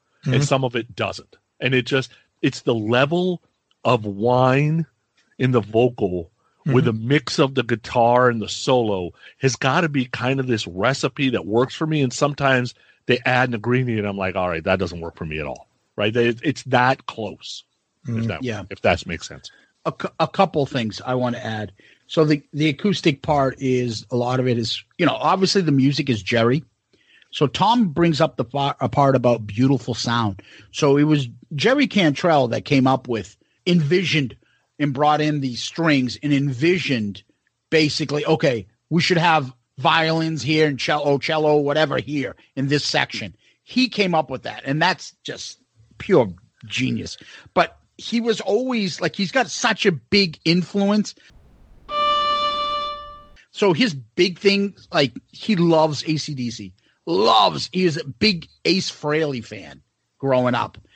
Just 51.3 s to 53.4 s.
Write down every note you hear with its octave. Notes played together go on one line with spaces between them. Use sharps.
D5